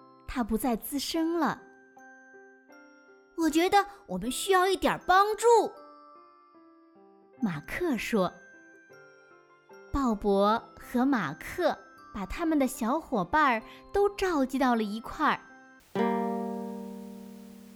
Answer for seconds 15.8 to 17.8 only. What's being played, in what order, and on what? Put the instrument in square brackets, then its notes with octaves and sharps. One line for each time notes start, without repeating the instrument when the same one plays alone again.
[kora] G3 A#3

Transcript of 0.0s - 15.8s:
他不再滋声了。我觉得我们需要一点帮助。马克说：“鲍勃和马克把他们的小伙伴都召集到了一块儿，